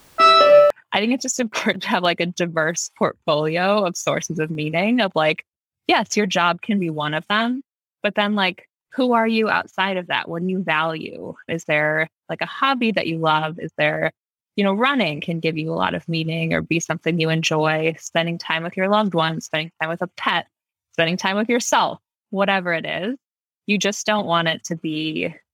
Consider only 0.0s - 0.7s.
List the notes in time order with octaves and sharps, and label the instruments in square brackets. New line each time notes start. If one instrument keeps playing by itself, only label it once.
[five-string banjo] G4 [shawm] E5
[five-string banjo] D5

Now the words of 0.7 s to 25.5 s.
I think it's just important to have like a diverse portfolio of sources of meaning of like, yes, your job can be one of them, but then like, who are you outside of that? What do you value? Is there like a hobby that you love? Is there, you know, running can give you a lot of meaning or be something you enjoy, spending time with your loved ones, spending time with a pet, spending time with yourself, whatever it is. You just don't want it to be